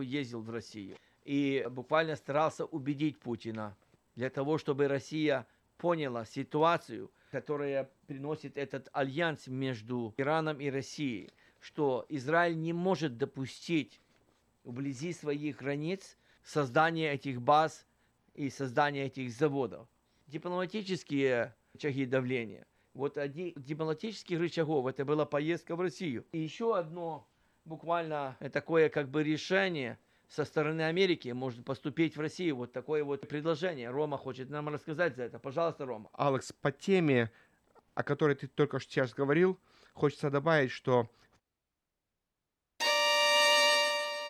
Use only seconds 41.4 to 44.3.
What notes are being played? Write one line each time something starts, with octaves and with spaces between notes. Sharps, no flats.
D5 A#5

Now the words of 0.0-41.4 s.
ездил в Россию и буквально старался убедить Путина для того, чтобы Россия поняла ситуацию, которая приносит этот альянс между Ираном и Россией, что Израиль не может допустить вблизи своих границ создание этих баз и создание этих заводов. Дипломатические рычаги давления. Вот один дипломатических рычагов это была поездка в Россию. И еще одно буквально такое как бы решение– со стороны Америки может поступить в Россию. Вот такое вот предложение. Рома хочет нам рассказать за это. Пожалуйста, Рома. Алекс, по теме, о которой ты только что сейчас говорил, хочется добавить, что в